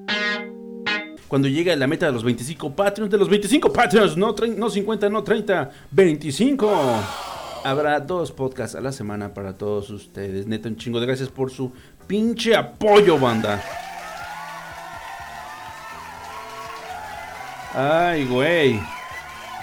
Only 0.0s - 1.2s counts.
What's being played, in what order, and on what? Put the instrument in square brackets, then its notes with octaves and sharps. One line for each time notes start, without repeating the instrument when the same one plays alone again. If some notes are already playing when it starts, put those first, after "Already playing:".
Already playing: [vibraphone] G3 G4
[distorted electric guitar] G#3 [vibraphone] A#3 A#4
[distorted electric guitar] G#3 [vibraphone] D#4 D#5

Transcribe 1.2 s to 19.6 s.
Cuando llegue la meta de los 25 Patreons, de los 25 Patreons, no, no 50, no 30, 25. Habrá dos podcasts a la semana para todos ustedes. Neta, un chingo de gracias por su pinche apoyo, banda. Ay, güey.